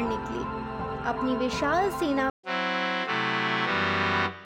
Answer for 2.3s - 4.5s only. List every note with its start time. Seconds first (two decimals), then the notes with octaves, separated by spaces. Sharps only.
2.45 F#3 C4 E4
3.05 C3 F#3 A3 E4
3.65 F#2 E3 G3 B3 F#4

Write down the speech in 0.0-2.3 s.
निकले। अपनी विशाल सेना